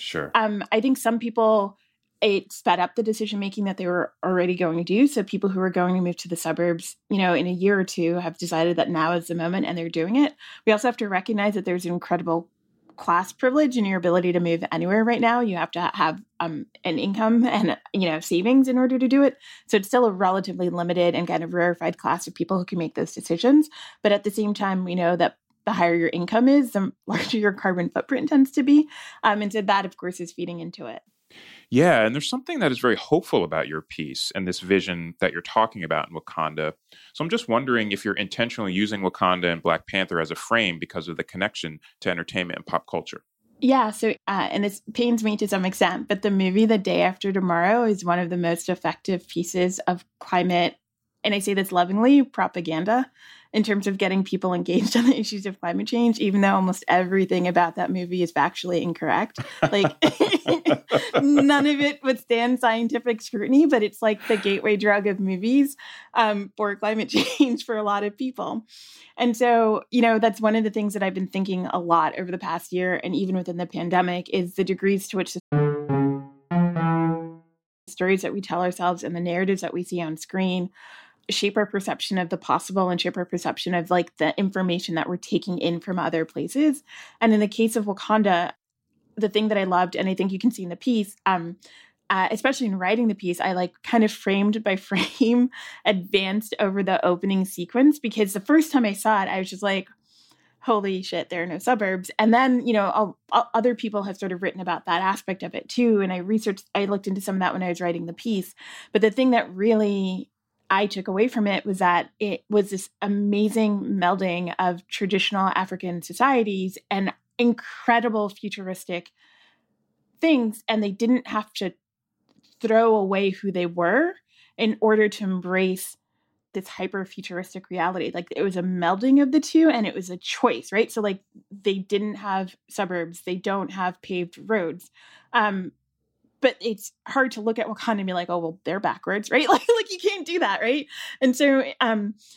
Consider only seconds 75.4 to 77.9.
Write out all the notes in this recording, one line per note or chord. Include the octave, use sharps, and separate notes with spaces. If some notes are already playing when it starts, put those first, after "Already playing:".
D3
C#3
F3
E3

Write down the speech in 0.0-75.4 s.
Sure. Um, I think some people it sped up the decision making that they were already going to do. So people who are going to move to the suburbs, you know, in a year or two have decided that now is the moment and they're doing it. We also have to recognize that there's incredible class privilege in your ability to move anywhere right now. You have to have um, an income and you know savings in order to do it. So it's still a relatively limited and kind of rarefied class of people who can make those decisions. But at the same time, we know that the higher your income is, the larger your carbon footprint tends to be, um, and so that of course is feeding into it. Yeah, and there's something that is very hopeful about your piece and this vision that you're talking about in Wakanda. So I'm just wondering if you're intentionally using Wakanda and Black Panther as a frame because of the connection to entertainment and pop culture. Yeah, so uh, and this pains me to some extent, but the movie The Day After Tomorrow is one of the most effective pieces of climate, and I say this lovingly, propaganda in terms of getting people engaged on the issues of climate change, even though almost everything about that movie is factually incorrect. Like none of it would stand scientific scrutiny, but it's like the gateway drug of movies um, for climate change for a lot of people. And so, you know, that's one of the things that I've been thinking a lot over the past year, and even within the pandemic, is the degrees to which the